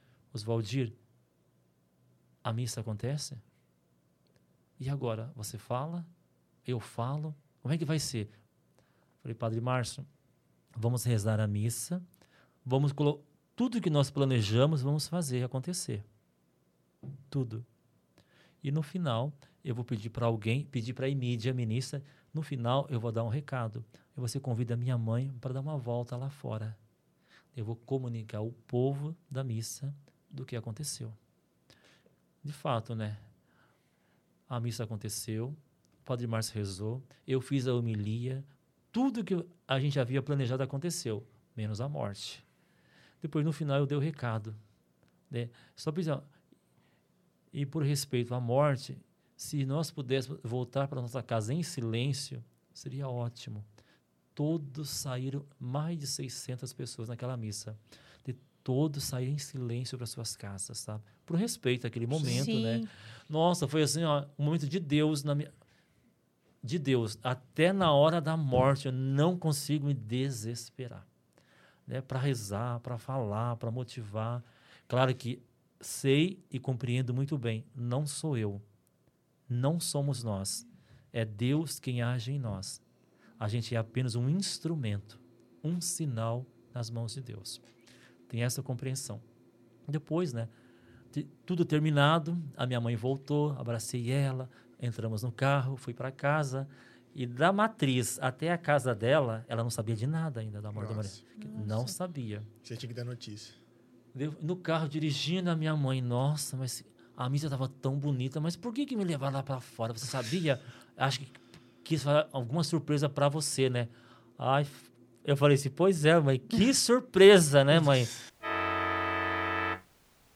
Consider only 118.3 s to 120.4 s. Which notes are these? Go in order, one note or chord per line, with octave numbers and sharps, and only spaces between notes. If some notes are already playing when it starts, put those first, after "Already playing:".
F#2 E4 A4 D#5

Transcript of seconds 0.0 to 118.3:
Oswaldir, a missa acontece? E agora? Você fala? Eu falo? Como é que vai ser? Falei, Padre Márcio, vamos rezar a missa, vamos tudo que nós planejamos, vamos fazer acontecer. Tudo. E no final, eu vou pedir para alguém, pedir para a Emídia, ministra, no final eu vou dar um recado. E você convida a minha mãe para dar uma volta lá fora. Eu vou comunicar ao povo da missa do que aconteceu. De fato, né? A missa aconteceu, o Padre Márcio rezou, eu fiz a homilia, tudo que a gente havia planejado aconteceu, menos a morte. Depois, no final, eu dei o recado. Né? Só precisa. E por respeito à morte, se nós pudéssemos voltar para nossa casa em silêncio, seria ótimo. Todos saíram, mais de 600 pessoas naquela missa. De todos saíram em silêncio para suas casas, sabe? Por respeito àquele momento, Sim. né? Nossa, foi assim, ó, um momento de Deus na minha de Deus, até na hora da morte eu não consigo me desesperar, né? Para rezar, para falar, para motivar. Claro que sei e compreendo muito bem, não sou eu, não somos nós. É Deus quem age em nós. A gente é apenas um instrumento, um sinal nas mãos de Deus. Tem essa compreensão. Depois, né? Tudo terminado, a minha mãe voltou, abracei ela, entramos no carro, fui para casa. E da matriz até a casa dela, ela não sabia de nada ainda da morte Nossa. da Maria. Não sabia. Você tinha que dar notícia. No carro, dirigindo a minha mãe, nossa, mas a missa estava tão bonita, mas por que, que me levaram lá para fora? Você sabia? Acho que quis fazer alguma surpresa para você, né? Ai, eu falei assim, pois é, mãe, que surpresa, né, mãe?